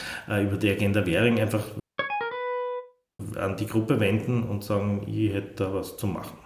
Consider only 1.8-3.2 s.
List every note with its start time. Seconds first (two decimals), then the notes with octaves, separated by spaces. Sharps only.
1.99 C#5
2.10 G#5
2.21 A#4
2.31 B4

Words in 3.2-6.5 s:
an die Gruppe wenden und sagen, ich hätte da was zu machen.